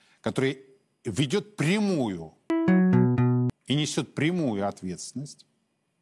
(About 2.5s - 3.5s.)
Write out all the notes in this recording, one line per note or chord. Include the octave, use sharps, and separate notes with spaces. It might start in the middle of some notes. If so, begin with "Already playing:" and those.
Already playing: E4
F#3
B2
B2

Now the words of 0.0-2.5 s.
который ведет прямую